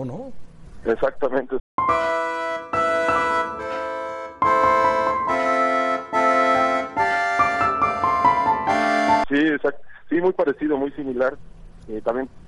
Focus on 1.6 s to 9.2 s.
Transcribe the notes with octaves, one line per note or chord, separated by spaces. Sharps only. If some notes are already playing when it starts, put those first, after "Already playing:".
C6
E4 B4 E5 D6
E4 B4 E5 E6
E6
D6
E4 A4 C5
E4 A4 C5 C6
C6
B5
C6
C4 F4 A4 E5 B5
C4 F4 A4 E5 A5
G5
G4 D5 F5 A5
D6
E6
G4 D5 F5 D6
C6
B5
A5
A3 D4 G4 D5 F5 G5
A5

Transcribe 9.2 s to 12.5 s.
sí, exact- sí, muy parecido, muy similar. Y también,